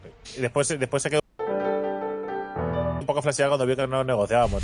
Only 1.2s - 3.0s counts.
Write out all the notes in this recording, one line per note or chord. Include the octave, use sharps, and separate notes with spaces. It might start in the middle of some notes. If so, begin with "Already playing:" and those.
A4
G3 D4 G4 B4 D5
G4
A4
G4
A4
A4
G4
E2 B2 B3 A4
D5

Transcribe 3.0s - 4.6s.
un poco flasheado cuando vio que no negociábamos.